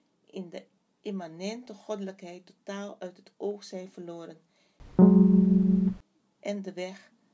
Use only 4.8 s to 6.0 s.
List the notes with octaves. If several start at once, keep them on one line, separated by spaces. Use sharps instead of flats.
F#3 G#3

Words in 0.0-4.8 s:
in de immanente goddelijkheid totaal uit het oog zijn verloren